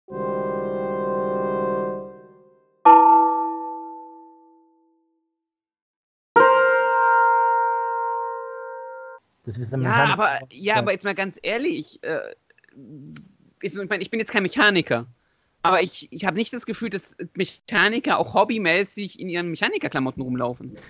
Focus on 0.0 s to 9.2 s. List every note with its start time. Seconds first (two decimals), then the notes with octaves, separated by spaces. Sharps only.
0.10 C#2 D#3 G3 F#4 C5
2.85 E4 B4 A5 D6
6.36 A#4 C5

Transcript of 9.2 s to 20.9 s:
Das ist der ja, Mechaniker. aber ja, aber jetzt mal ganz ehrlich, äh, ich, ich meine, ich bin jetzt kein Mechaniker, aber ich, ich habe nicht das Gefühl, dass Mechaniker auch hobbymäßig in ihren Mechanikerklamotten rumlaufen.